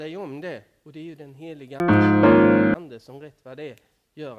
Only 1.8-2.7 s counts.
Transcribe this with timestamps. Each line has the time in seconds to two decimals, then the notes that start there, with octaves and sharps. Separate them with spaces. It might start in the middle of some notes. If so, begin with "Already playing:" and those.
Already playing: F3
1.88 G#2
2.22 D#3 A#3 C#4 F4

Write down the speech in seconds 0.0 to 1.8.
dig om det, och det är ju den heliga